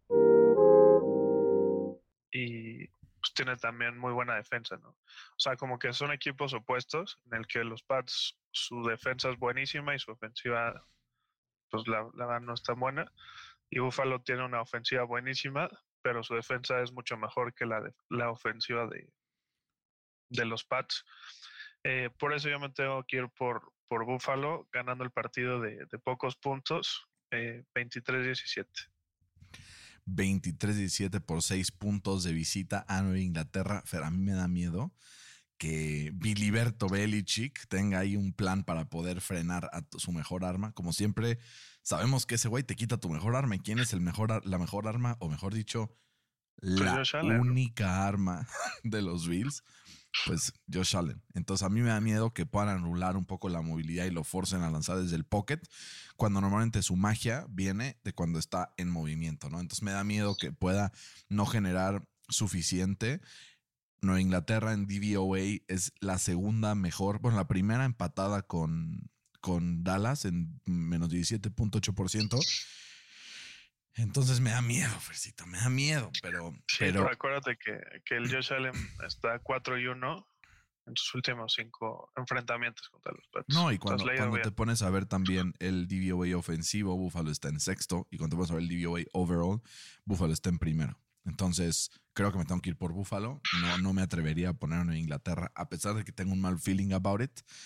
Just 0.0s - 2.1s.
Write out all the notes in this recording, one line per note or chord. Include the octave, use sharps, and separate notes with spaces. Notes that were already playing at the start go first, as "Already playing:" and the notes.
G2 E3 G3 A#3 G4 A#4
E2 E3 G3 C4 G#4 C5
G#2 E3 G3 C4 G4 A#4
G2 F3 C4